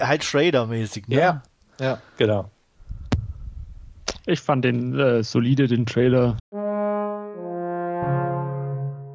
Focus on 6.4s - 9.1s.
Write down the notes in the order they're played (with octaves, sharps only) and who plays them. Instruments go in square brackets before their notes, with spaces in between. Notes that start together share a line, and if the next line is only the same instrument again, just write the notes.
[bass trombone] G#3
F3
[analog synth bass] C#3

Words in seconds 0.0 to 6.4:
halt Schrader-mäßig, ne? Ja, ja, genau. Ich fand den äh, solide, den Trailer.